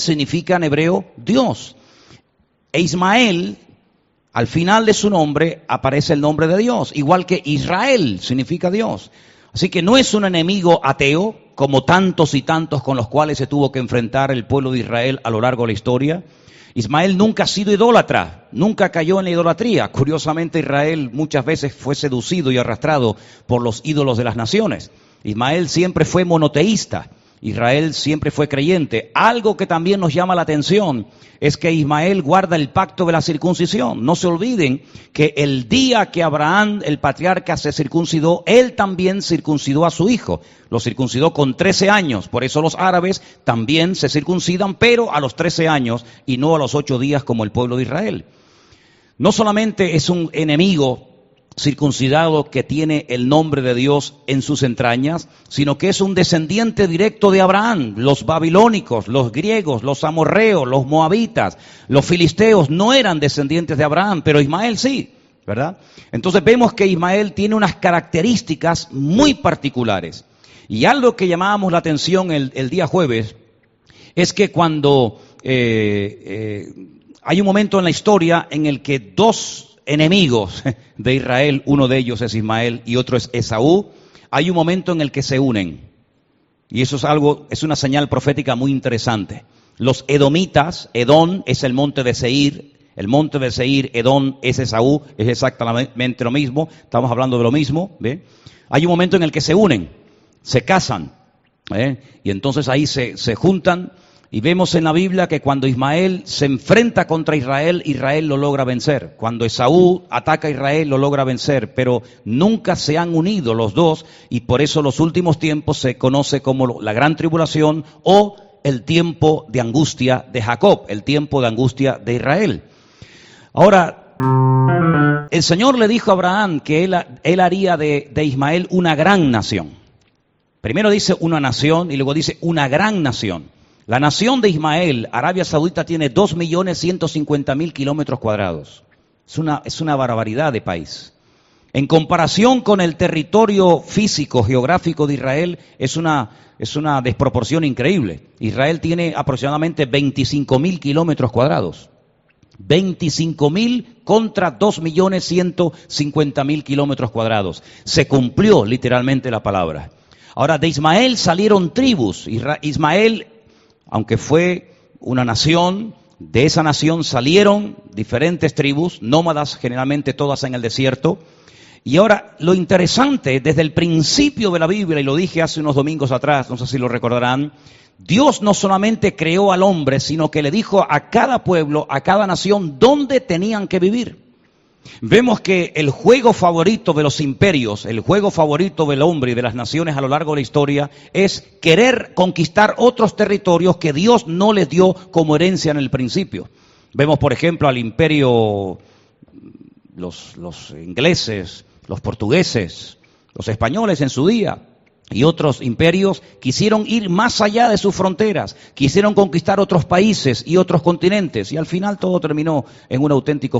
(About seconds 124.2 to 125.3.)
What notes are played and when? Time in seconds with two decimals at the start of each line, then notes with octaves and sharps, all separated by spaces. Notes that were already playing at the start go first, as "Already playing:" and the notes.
Already playing: C3
124.68 F3
124.81 E3
124.94 D3